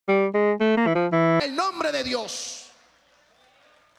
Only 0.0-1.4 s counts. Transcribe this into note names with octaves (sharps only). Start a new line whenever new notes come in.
G3
G#3
A3
A#3
E3
F3
E3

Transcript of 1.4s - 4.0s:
el nombre de Dios.